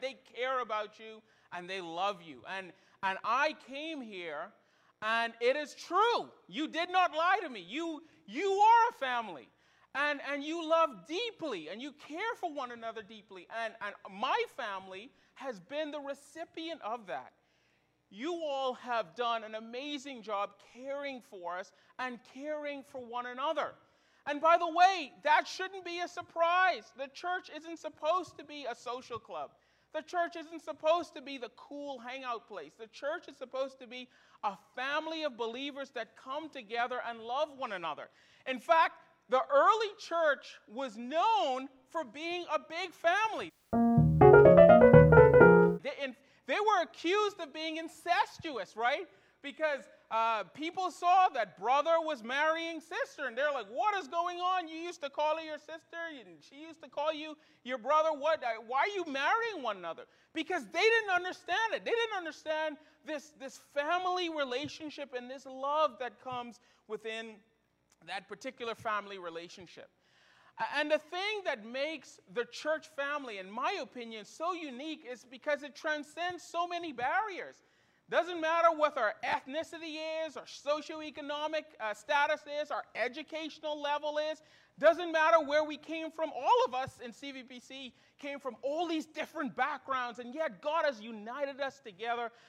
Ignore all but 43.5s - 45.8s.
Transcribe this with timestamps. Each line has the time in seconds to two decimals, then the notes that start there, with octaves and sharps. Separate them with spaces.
43.73 A#3
43.97 D#2
44.21 C#3 F#4 G#4
44.33 G#4 A#4
44.45 F3 C#5 D#5
44.57 D5 E5
44.69 A#3 D#5 F5
44.81 B4 C#5
44.93 D#2 B4 C#5
45.12 A#4
45.17 C#3 A4 B4
45.34 B4
45.40 F3 G#4 A#4